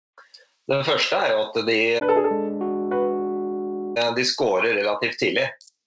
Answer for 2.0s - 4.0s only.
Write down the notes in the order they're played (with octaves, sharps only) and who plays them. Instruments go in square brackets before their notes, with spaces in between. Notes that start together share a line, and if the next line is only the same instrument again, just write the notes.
[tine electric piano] D4 [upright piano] B4
[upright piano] A4
G#4
A4
[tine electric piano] G#3
F#4
[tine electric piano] F#4 [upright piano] B4